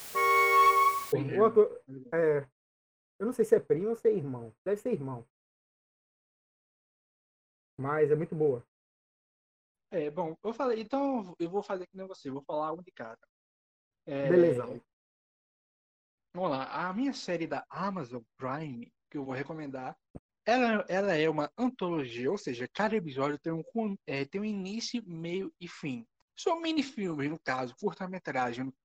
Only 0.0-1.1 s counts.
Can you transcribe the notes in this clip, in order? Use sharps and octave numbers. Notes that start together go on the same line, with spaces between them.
G3 A#4 C#6